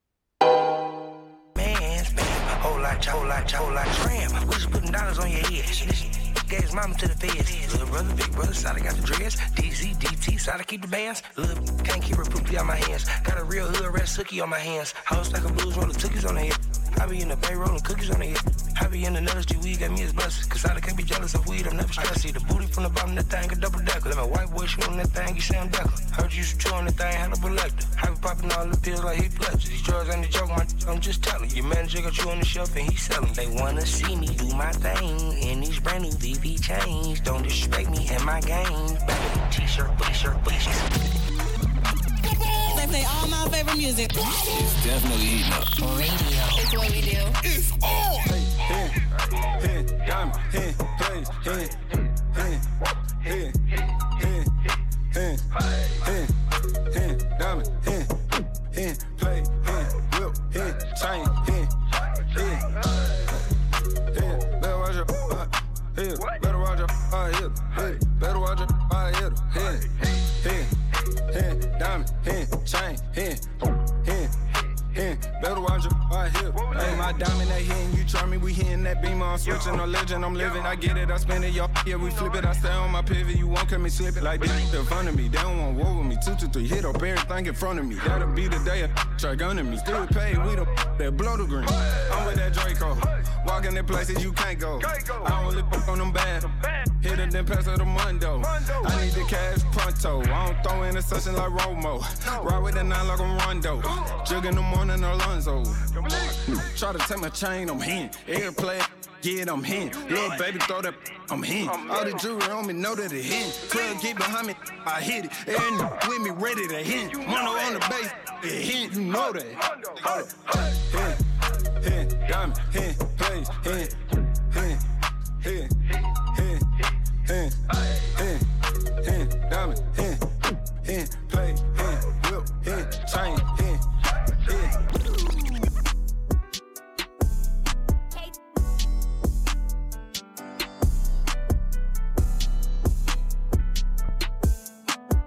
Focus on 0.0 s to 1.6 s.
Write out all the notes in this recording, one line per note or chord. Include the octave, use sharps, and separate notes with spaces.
D#3 B4 G5